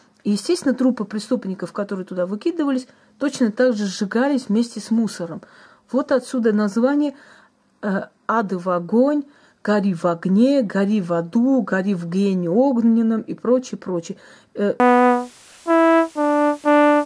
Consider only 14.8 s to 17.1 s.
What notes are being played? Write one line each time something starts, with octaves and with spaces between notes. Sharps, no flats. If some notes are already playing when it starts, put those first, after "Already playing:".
Already playing: B3
E4
D4
D4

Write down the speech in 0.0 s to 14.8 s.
И, естественно, трупы преступников, которые туда выкидывались, точно так же сжигались вместе с мусором. Вот отсюда название э, «Ады в огонь», гори в огне, гори в аду, гори в гене огненном и прочее, прочее. Э,